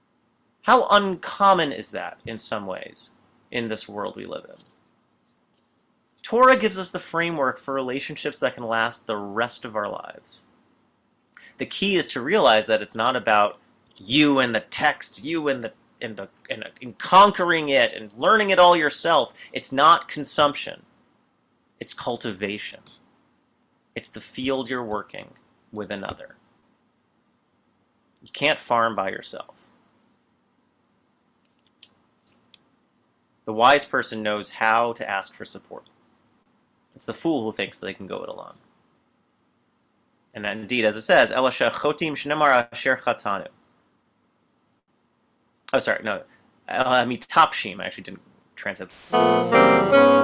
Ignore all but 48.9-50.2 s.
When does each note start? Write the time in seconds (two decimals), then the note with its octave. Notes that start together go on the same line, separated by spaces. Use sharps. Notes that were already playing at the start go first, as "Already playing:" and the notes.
49.11 A#2 F3 A3 B3
49.51 F#2 C#3 E3 G3 A#3 C4
49.91 G#2 B3 C#4